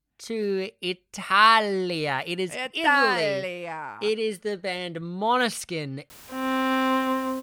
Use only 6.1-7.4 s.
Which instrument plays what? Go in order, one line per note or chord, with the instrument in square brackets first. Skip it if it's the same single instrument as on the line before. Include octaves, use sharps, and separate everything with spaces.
[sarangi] C4